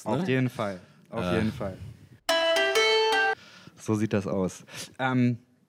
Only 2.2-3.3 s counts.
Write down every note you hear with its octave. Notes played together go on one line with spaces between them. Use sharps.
E4
G4
A4
G4